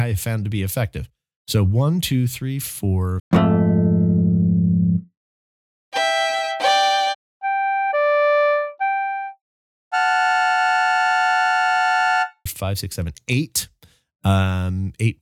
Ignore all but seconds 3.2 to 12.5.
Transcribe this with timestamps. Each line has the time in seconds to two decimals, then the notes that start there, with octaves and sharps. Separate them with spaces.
3.33 F2 G#2 A3
5.93 E5 G5
6.59 D5 G5
7.43 G5
7.93 D5
8.81 G5
9.93 F#5 A5 F6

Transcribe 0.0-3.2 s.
I found to be effective. So one, two, three, four,